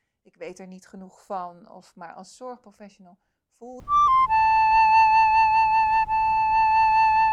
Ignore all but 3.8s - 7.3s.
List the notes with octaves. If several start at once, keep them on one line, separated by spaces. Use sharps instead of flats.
D6
C6
A5
A5